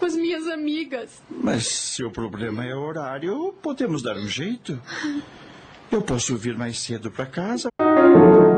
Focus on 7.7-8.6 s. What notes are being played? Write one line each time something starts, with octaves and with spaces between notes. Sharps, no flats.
D#4 F#4
C#4 F4
D#3 F#3 A3 F4 A4
D#4 F#4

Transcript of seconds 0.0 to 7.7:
com as minhas amigas. Mas se o problema é horário, podemos dar um jeito. Eu posso vir mais cedo para casa,